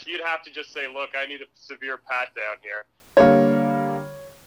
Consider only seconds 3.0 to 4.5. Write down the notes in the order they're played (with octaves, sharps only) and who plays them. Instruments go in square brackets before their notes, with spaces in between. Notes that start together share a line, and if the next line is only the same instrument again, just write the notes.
[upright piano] D3 G3 A#3 [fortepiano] C#5